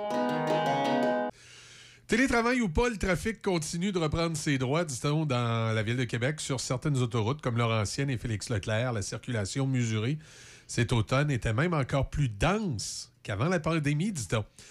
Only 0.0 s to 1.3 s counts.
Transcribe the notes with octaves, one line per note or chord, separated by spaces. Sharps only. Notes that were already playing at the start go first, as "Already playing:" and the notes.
Already playing: G#3
B3 D#4
D#3
G#3 D#4
C#3
B3 D#4
G#3